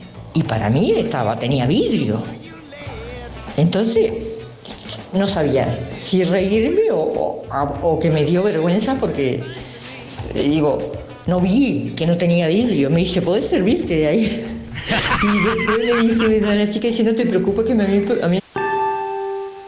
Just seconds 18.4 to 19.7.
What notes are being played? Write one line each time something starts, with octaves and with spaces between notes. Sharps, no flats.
G4 A5